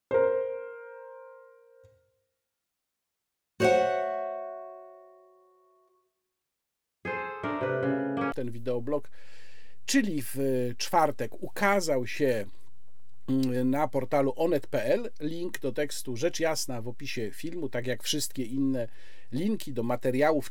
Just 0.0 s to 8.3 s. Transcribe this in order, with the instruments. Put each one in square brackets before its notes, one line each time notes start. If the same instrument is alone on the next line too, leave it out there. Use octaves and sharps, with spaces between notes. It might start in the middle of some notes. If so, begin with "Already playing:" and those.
[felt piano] A#4 C5
[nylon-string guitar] F#4 C5 C#5 D#5 E5 F#5
[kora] G#4 A4 C5
A3 D4 A#4
C3 B4
C#3
A#3 C#4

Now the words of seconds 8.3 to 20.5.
ten wideoblog, czyli w czwartek, ukazał się mm, na portalu onet.pl. Link do tekstu rzecz jasna w opisie filmu, tak jak wszystkie inne linki do materiałów